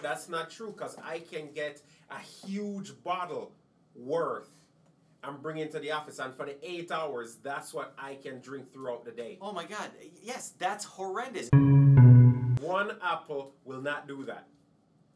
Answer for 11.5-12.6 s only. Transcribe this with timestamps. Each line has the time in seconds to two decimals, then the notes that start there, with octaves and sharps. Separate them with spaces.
11.53 C#3
11.97 B2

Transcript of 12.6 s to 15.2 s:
One apple will not do that.